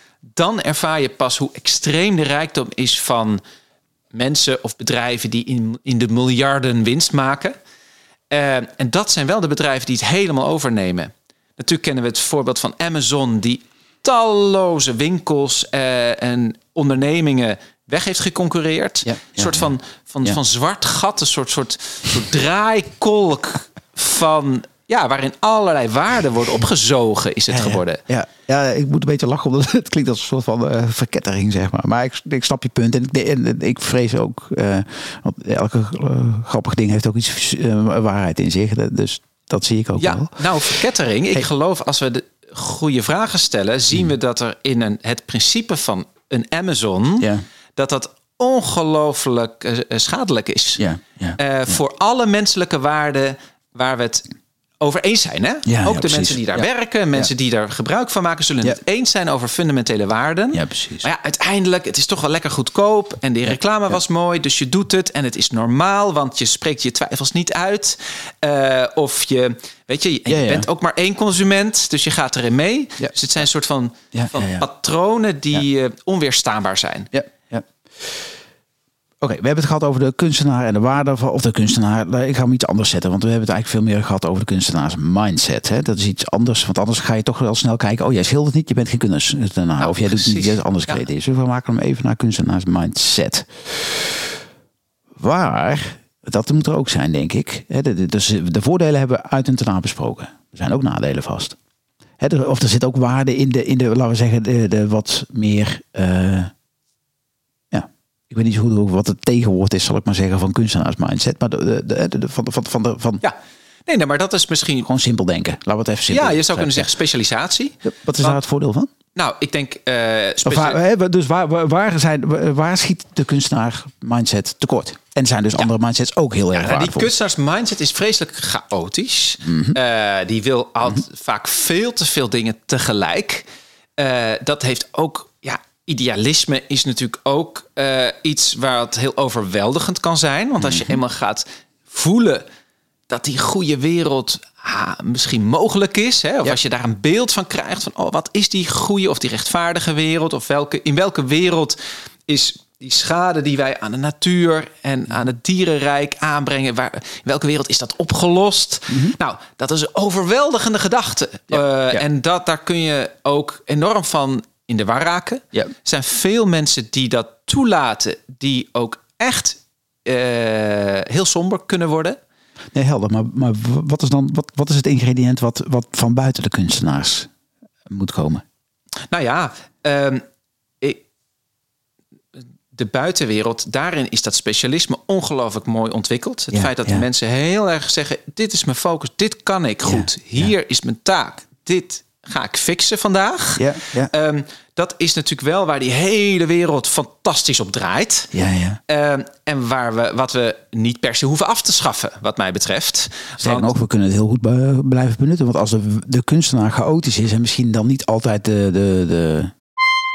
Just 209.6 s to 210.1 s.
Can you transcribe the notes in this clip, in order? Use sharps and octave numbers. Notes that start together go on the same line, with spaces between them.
C6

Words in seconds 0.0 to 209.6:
dan ervaar je pas hoe extreem de rijkdom is van mensen of bedrijven die in, in de miljarden winst maken. Eh, en dat zijn wel de bedrijven die het helemaal overnemen. Natuurlijk kennen we het voorbeeld van Amazon, die talloze winkels eh, en ondernemingen weg heeft geconcurreerd. Ja, een soort van, van, Ja. van zwart gat, een soort, soort, soort draaikolk van... Ja, waarin allerlei waarden worden opgezogen, is het Ja, geworden. Ja, ja, ik moet een beetje lachen, omdat het klinkt als een soort van eh, verkettering, zeg maar. Maar ik, ik snap je punt en ik, en ik vrees ook, eh, want elke eh, grappig ding heeft ook iets waarheid in zich. Dus dat zie ik ook Ja, wel. nou, verkettering. Ik Hey. geloof als we de goede vragen stellen, zien Hmm. we dat er in een, het principe van een Amazon, Ja. dat dat ongelooflijk schadelijk is. Ja, ja. Voor alle menselijke waarden waar we het over eens zijn. Hè? Ja, Ook ja, de mensen die daar Ja. werken, mensen die daar gebruik van maken, zullen het eens zijn over fundamentele waarden. ja, precies. Maar ja, uiteindelijk, het is toch wel lekker goedkoop. En die reclame was mooi, dus je doet het. En het is normaal, want je spreekt je twijfels niet uit. Eh, of je, weet je, je bent ook maar één consument, dus je gaat erin mee. Dus het zijn een soort van, Ja, van patronen die eh, onweerstaanbaar zijn. Ja, Oké, we hebben het gehad over de kunstenaar en de waarde van, of de kunstenaar. Ik ga hem iets anders zetten, want we hebben het eigenlijk veel meer gehad over de kunstenaars mindset. Hè? Dat is iets anders, want anders ga je toch wel snel kijken. Oh, jij schildert niet, je bent geen kunstenaar. Nou, of jij doet niet iets anders Ja. creatiefs. Dus we maken hem even naar kunstenaars mindset. Waar, dat moet er ook zijn, denk ik. Dus de voordelen hebben we uit en na besproken. Er zijn ook nadelen vast. Of er zit ook waarde in de, in de laten we zeggen, de, de wat meer. eh, ik weet niet zo goed hoe- wat het tegenwoord is, zal ik maar zeggen, van kunstenaars mindset. Maar de, de, de, de- van, van, van, de, van Ja, nee, nee, maar dat is misschien... gewoon simpel denken. Laten we het even simpel Ja, je zou kunnen zeggen. specialisatie. Wat is daar het voordeel van? Nou, ik denk... waar, hè, dus waar, waar, zijn, waar schiet de kunstenaar mindset tekort? En zijn dus andere mindsets ook heel erg Ja, die kunstenaars mindset is vreselijk chaotisch. Mhm. Eh, die wil altijd vaak veel te veel dingen tegelijk. Eh, dat heeft ook, idealisme is natuurlijk ook eh, iets waar het heel overweldigend kan zijn. Want als je Mhm. eenmaal gaat voelen dat die goede wereld ah, misschien mogelijk is, hè, of Ja. als je daar een beeld van krijgt van, oh, wat is die goede of die rechtvaardige wereld, of welke, in welke wereld is die schade die wij aan de natuur en aan het dierenrijk aanbrengen, waar, in welke wereld is dat opgelost? Nou, dat is een overweldigende gedachte. Mhm. Ja, Eh, ja. En dat, daar kun je ook enorm van in de war raken. Ja. Er zijn veel mensen die dat toelaten, die ook echt eh, heel somber kunnen worden. Nee, helder. Maar, maar wat is dan wat, wat is het ingrediënt wat, wat van buiten de kunstenaars moet komen? Nou ja, ik- de buitenwereld, daarin is dat specialisme ongelooflijk mooi ontwikkeld. Het Ja, feit dat ja. de mensen heel erg zeggen: dit is mijn focus, dit kan ik goed, ja. hier is mijn taak, dit ga ik fixen vandaag. Ja, ja. Ehm, dat is natuurlijk wel waar die hele wereld fantastisch op draait. Ja, ja. Ehm, en waar we, wat we niet per se hoeven af te schaffen, wat mij betreft. Sterker Want- nog, we kunnen het heel goed blijven benutten. Want als de, de kunstenaar chaotisch is en misschien dan niet altijd de, de, de,